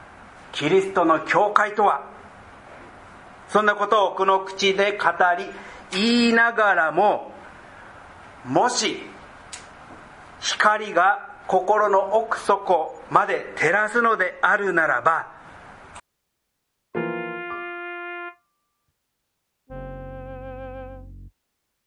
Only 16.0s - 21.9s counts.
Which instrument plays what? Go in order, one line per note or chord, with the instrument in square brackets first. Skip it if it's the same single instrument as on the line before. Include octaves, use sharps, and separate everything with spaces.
[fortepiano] E3 F3 A#3 [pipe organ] F4
[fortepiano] D6
[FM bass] F#1 [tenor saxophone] C4